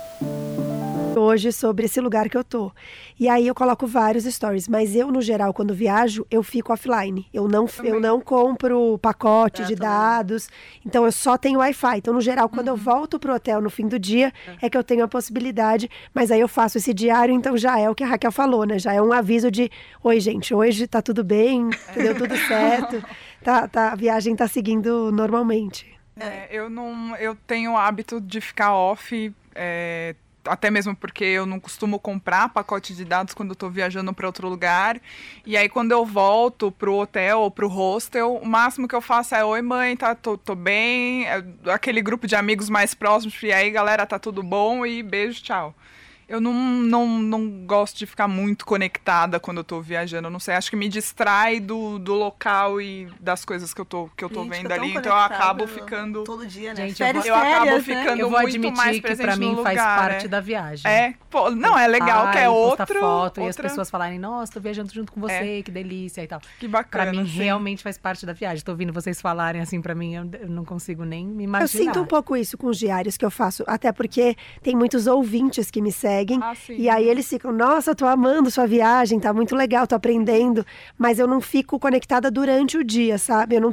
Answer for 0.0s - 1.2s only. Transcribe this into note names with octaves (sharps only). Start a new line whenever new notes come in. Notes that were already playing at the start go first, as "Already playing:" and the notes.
Already playing: E5
D3 A3 D4
D3 A3 D4 D5
E5
G5
E3 A3 D4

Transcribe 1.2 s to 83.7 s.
hoje sobre esse lugar que eu tô. E aí eu coloco vários stories. Mas eu, no geral, quando viajo, eu fico offline. Eu não, eu não compro pacote de dados. Então, eu só tenho Wi-Fi. Então, no geral, quando eu volto pro hotel no fim do dia, é que eu tenho a possibilidade. Mas aí eu faço esse diário, então já é o que a Raquel falou, né? Já é um aviso de: oi, gente, hoje tá tudo bem, deu tudo certo, tá, tá, a viagem tá seguindo normalmente. É, eu não, eu tenho o hábito de ficar off, é, até mesmo porque eu não costumo comprar pacote de dados quando eu tô viajando para outro lugar. E aí quando eu volto pro hotel ou pro hostel, o máximo que eu faço é oi mãe, tá, tô, tô bem, é, aquele grupo de amigos mais próximos, e aí galera, tá tudo bom e beijo, tchau. Eu não, não, não gosto de ficar muito conectada quando eu tô viajando. Eu não sei, acho que me distrai do, do local e das coisas que eu tô, que eu tô Gente, vendo ali. Então eu acabo ficando. Todo dia, né? Gente, eu Férias, eu acabo férias, né? ficando Eu vou muito admitir mais que presente pra mim no faz lugar, parte é. da viagem. É, pô, não, é legal, que é Ai, outro. foto e as outra- pessoas falarem, nossa, tô viajando junto com você, que delícia e tal. Que bacana. Pra mim, sim. realmente faz parte da viagem. Tô ouvindo vocês falarem assim pra mim, eu, eu não consigo nem me imaginar. Eu sinto um pouco isso com os diários que eu faço, até porque tem muitos ouvintes que me seguem. Ah, sim. e aí eles ficam, nossa, tô amando sua viagem, tá muito legal, tô aprendendo. Mas eu não fico conectada durante o dia, sabe? Eu não